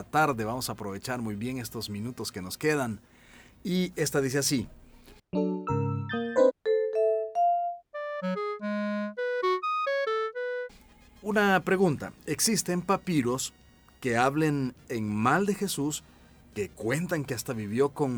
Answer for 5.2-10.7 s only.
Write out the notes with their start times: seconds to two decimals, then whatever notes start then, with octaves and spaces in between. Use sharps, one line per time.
5.33 F#3 D4 A4
5.67 G#2 C#3 A#4 E6
6.09 A#3 D#6 G6 A6
6.36 C4 D4 D#4 B4 C5
6.66 A4 C5
6.93 A4 E5
7.35 F5
7.94 D5
8.22 F#3
8.36 G#4
8.61 G#3
9.18 B4
9.43 F#4
9.63 D#6
9.87 C#5
10.07 A4
10.35 B4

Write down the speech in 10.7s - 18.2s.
Una pregunta. ¿Existen papiros que hablen en mal de Jesús que cuentan que hasta vivió con